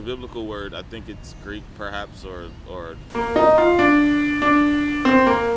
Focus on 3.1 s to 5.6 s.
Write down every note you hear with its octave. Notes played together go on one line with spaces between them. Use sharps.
A#3
D#4
F4
D4
D4
C4
A#3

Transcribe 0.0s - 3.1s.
biblical word I think it's Greek perhaps or or